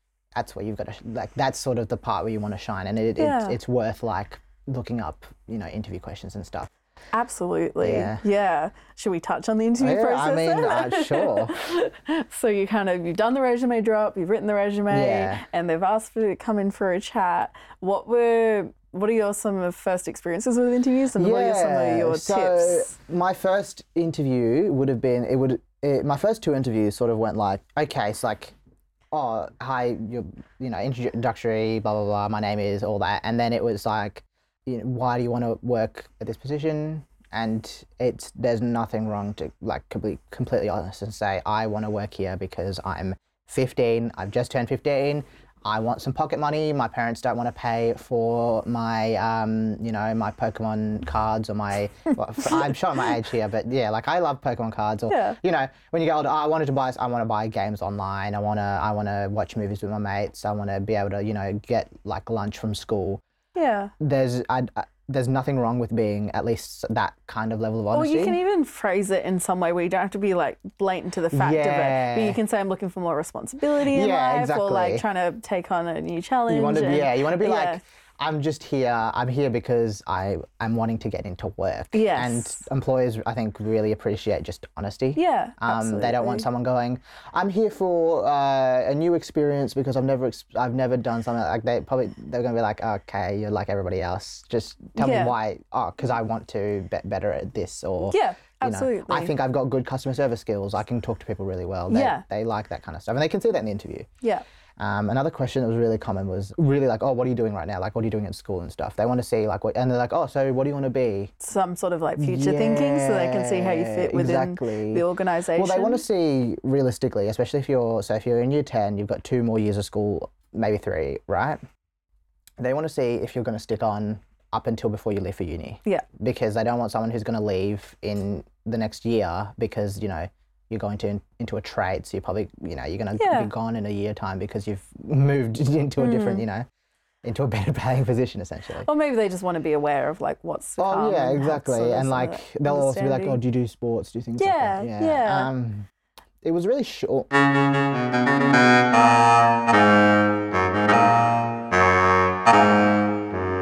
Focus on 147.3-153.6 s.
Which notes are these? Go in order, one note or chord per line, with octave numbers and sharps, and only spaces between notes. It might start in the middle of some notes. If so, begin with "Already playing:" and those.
C#3
C#3
C#3
B2
B2
C#3
C#3
B2
A#2
A#2
G#2
F#2
G#2
G#2
A#2
F#2
A#2
G#2
F#2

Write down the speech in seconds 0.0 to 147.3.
that's where you've got to like that's sort of the part where you want to shine, and it, Yeah. it it's worth like looking up you know interview questions and stuff. Absolutely. Yeah. Yeah. Should we touch on the interview Yeah, process? I mean, uh, sure. So you kind of you've done the resume drop, you've written the resume, Yeah. and they've asked for you to come in for a chat. What were what are your some of first experiences with interviews, and what are some of your so tips? my first interview would have been it would it, my first two interviews sort of went like okay it's like oh hi you're you know introductory blah blah blah my name is all that and then it was like you know why do you want to work at this position and it's there's nothing wrong to like complete, completely honest and say I want to work here because I'm 15 I've just turned 15 I want some pocket money. My parents don't want to pay for my, um, you know, my Pokemon cards or my. well, I'm showing my age here, but yeah, like I love Pokemon cards. Or Yeah. you know, when you get older, I wanted to buy. I want to buy games online. I want to. I want to watch movies with my mates. I want to be able to, you know, get like lunch from school. Yeah. There's, I, I, there's nothing wrong with being at least that kind of level of Or honesty. you can even phrase it in some way where you don't have to be like blatant to the fact of it. But you can say I'm looking for more responsibility in Yeah, life or like trying to take on a new challenge. You want to, and- yeah, you want to be yeah. like, I'm just here. I'm here because I am wanting to get into work. Yes. And employers, I think, really appreciate just honesty. Yeah, Um, they don't want someone going, "I'm here for uh, a new experience because I've never, ex- I've never done something like." They probably they're going to be like, "Okay, you're like everybody else. Just tell Yeah. me why." Oh, because I want to be better at this, or Yeah, you know, absolutely. I think I've got good customer service skills. I can talk to people really well. They, Yeah. they like that kind of stuff, and they can see that in the interview. Yeah. Um, another question that was really common was really like, oh, what are you doing right now? Like, what are you doing at school and stuff? They want to see like what, and they're like, oh, so what do you want to be? Some sort of like future thinking so they can see how you fit within exactly. the organization. Well, they want to see realistically, especially if you're so if you're in year ten, you've got two more years of school, maybe three, right? They want to see if you're going to stick on up until before you leave for uni Yeah. because they don't want someone who's going to leave in the next year because you know you're going to into a trade, so you're probably you know you're going to Yeah. be gone in a year time because you've moved into a Mm. different you know into a better paying position essentially. Or maybe they just want to be aware of like what's Oh yeah, exactly. of and like they'll also be like, "Oh, do you do sports? Do you things Yeah, like that?" yeah. Um, it was really short.